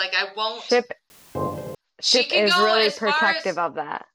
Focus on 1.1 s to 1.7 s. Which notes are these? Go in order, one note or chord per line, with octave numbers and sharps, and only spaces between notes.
G1 G2 F3 G#3 C5
C5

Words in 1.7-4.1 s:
she Ship can is go really protective as, of that.